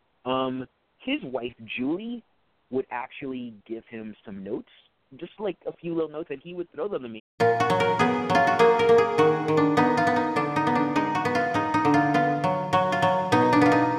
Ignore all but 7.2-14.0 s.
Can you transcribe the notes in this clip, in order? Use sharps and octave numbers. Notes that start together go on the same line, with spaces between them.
A#2 F4
F#4
F#3
A#4
B3 G#4
F#3
F4
F#4
A#3 G#4
A#4
A#3
G#4
D#3 F#4
D#3
D4
B3 D#4
F4
B3
D#4
D3 D4
D#4
B3
D4
G#3 D#4
F#4
B3
F4
G#3 D#4
D#4
D3
F4
B3 F4
F#3
F#3 F#4
F4
F#3
B2 D#4
D4
B3 F4
D#4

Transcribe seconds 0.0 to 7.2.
Um, his wife Julie would actually give him some notes, just like a few little notes, and he would throw them to me,